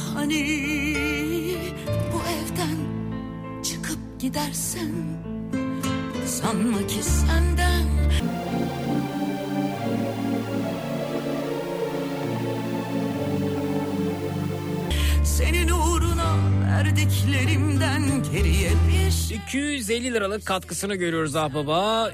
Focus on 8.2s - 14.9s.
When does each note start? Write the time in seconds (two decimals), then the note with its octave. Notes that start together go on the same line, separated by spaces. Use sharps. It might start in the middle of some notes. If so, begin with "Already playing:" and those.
Already playing: E2 C#3 F3 A#3 F5
8.40 G5
8.82 C#3 G3 D4
9.67 A2 G3 A#3 C#4 F5
10.10 F5
10.51 D3 F3 A#3 C#4 E5
10.95 D5
11.36 D3 F3 C#4 A#4
11.79 A4
12.21 A#2 F3 A3 C#4
13.06 G2 D3 G3 C#4 A4
13.48 A4
13.90 G2 D3 F3 A4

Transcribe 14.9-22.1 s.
senin uğruna verdiklerimden geriye bir 250 liralık katkısını görüyoruz Ahbaba.